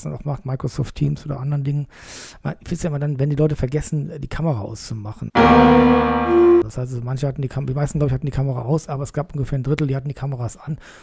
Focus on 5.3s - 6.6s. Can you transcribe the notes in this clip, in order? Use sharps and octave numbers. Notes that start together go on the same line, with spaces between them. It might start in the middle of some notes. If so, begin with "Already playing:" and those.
A1 D#2 B3 A#4
F4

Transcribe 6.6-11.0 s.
Das heißt, manche hatten die Kamera, die meisten, glaube ich, hatten die Kamera aus, aber es gab ungefähr ein Drittel, die hatten die Kameras an.